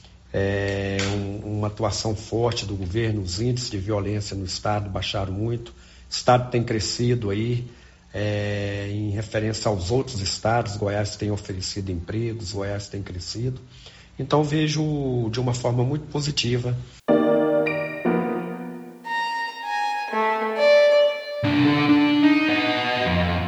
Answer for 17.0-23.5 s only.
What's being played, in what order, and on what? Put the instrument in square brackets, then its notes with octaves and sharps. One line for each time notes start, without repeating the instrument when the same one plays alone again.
[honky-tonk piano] D#3 A#3 G4 D5
A#6 D7
F3 A#3 B3
[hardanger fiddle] A#5
G#5
A3
D5
[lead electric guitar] C2 D4
D4 A4
D4
D#4
B3 D#5
F2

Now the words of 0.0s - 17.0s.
é, um, uma atuação forte do governo, os índices de violência no estado baixaram muito, o estado tem crescido aí, é, em referência aos outros estados, Goiás tem oferecido empregos, Goiás tem crescido. Então vejo de uma forma muito positiva